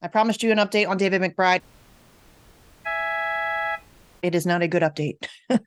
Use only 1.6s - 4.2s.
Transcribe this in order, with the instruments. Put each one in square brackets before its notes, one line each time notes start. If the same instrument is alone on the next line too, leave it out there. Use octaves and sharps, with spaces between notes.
[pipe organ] E5 G#5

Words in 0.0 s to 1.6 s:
I promised you an update on David McBride.